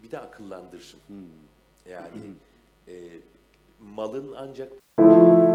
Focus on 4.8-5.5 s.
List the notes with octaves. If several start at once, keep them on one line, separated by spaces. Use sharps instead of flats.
F3 A3 E4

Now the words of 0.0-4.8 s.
bir de akıllandırsın. Yani e, malın ancak